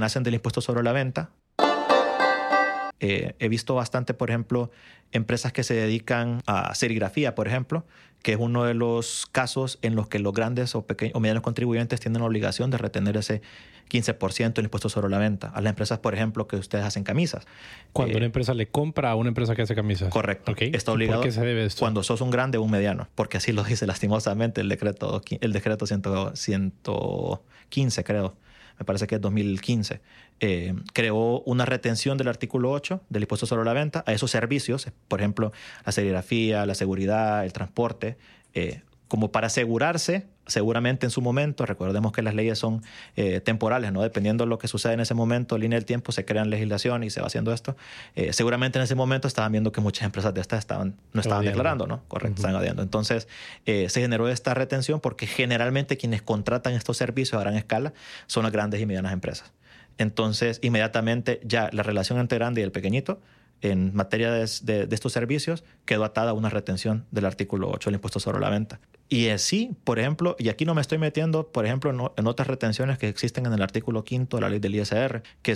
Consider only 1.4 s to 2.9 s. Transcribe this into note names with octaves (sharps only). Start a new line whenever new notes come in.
D4 F4 A4
C4 F4 A#4 D5
D4 G4 C5
D4 G4 C5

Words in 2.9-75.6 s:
Eh, he visto bastante, por ejemplo, empresas que se dedican a serigrafía, por ejemplo, que es uno de los casos en los que los grandes o, pequeños, o medianos contribuyentes tienen la obligación de retener ese 15% del impuesto sobre la venta. A las empresas, por ejemplo, que ustedes hacen camisas. Cuando una eh, empresa le compra a una empresa que hace camisas. Correcto. Está obligado. ¿Por qué se debe esto? Cuando sos un grande o un mediano, porque así lo dice lastimosamente el decreto, el decreto 115, creo me parece que es 2015, eh, creó una retención del artículo 8 del impuesto sobre la venta a esos servicios, por ejemplo, la serigrafía, la seguridad, el transporte, eh, como para asegurarse, seguramente en su momento, recordemos que las leyes son eh, temporales, ¿no? Dependiendo de lo que sucede en ese momento, línea del tiempo, se crean legislación y se va haciendo esto. Eh, seguramente en ese momento estaban viendo que muchas empresas de estas estaban, no estaban declarando, ¿no? Correcto, estaban. Entonces, eh, se generó esta retención porque generalmente quienes contratan estos servicios a gran escala son las grandes y medianas empresas. Entonces, inmediatamente ya la relación entre grande y el pequeño en materia de, estos servicios quedó atada una retención del artículo 8 del impuesto sobre la venta. Y así, por ejemplo, y aquí no me estoy metiendo, por ejemplo, en, otras retenciones que existen en el artículo 5 de la ley del ISR, que